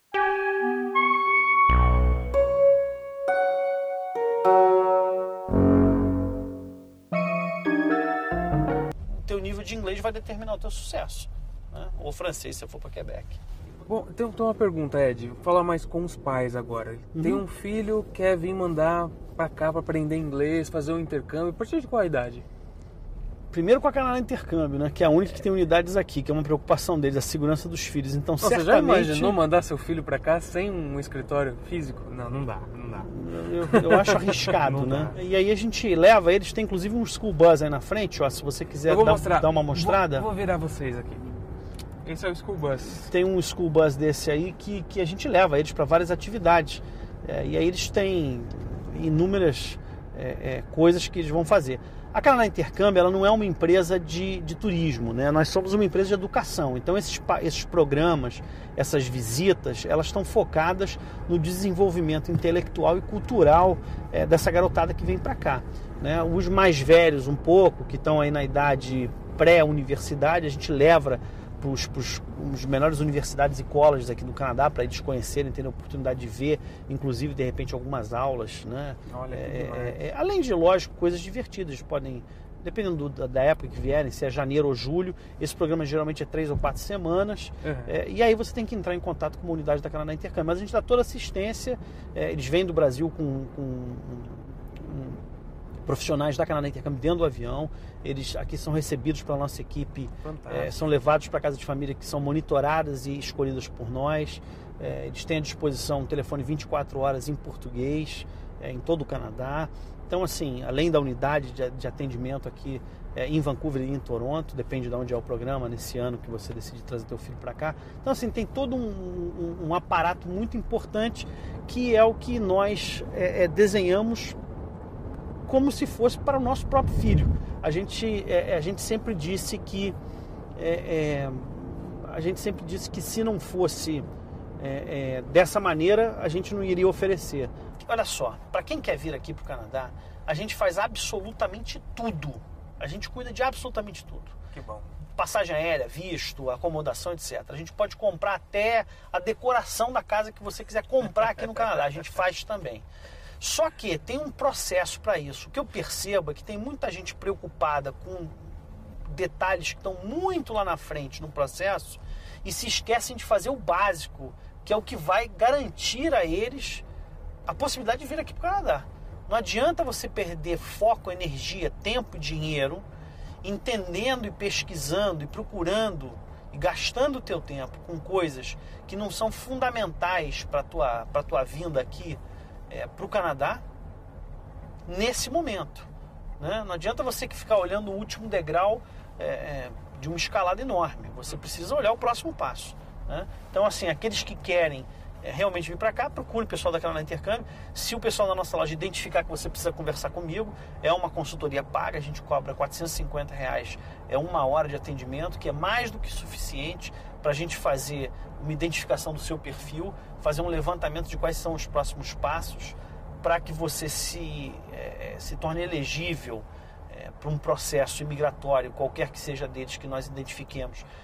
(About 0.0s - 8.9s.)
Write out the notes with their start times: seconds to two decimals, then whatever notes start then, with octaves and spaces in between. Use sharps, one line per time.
0.14 G4 G#5
0.61 B3
0.96 C#6
1.69 B1
2.34 C#5
3.28 F#5
4.15 A#4
4.45 F#3
5.49 F#1
7.12 F3 D#5 E5 C#6 C#7 D#7
7.65 D4 D#4 G4 G#6
7.90 A#4 E5 F#5 E6 A6
8.31 A#1 F3 F5
8.51 G#1 D3 D#4
8.68 C#4 A#4 F#5